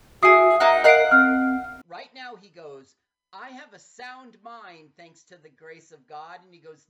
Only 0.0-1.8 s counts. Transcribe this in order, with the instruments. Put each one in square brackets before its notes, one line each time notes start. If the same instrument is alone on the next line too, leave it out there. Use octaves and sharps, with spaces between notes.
[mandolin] E4 G#4 [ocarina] F#4 [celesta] D#6 C7
[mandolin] A#3 D#4 F#5 [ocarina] E5
[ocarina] A#4 [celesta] D#5 C7 D7 [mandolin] F5 F#5 F#6
[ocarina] C4 [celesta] F6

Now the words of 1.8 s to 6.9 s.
right now he goes, I have a sound mind thanks to the grace of God, and he goes,